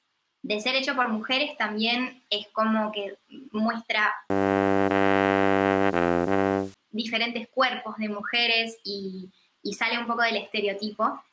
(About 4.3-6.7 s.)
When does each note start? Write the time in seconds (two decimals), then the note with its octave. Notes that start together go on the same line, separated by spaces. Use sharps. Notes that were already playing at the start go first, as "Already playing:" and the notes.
Already playing: G2
4.90 G2
5.93 F2
6.27 G2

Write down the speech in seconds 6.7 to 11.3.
diferentes cuerpos de mujeres y, y sale un poco del estereotipo.